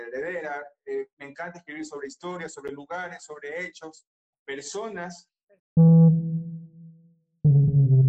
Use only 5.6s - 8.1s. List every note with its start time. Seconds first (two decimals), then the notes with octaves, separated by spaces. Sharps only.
5.77 E3
7.45 D3
7.51 C#3
7.68 C#3
7.85 C3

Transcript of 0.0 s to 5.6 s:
heredera. Eh, me encanta escribir sobre historias, sobre lugares, sobre hechos, personas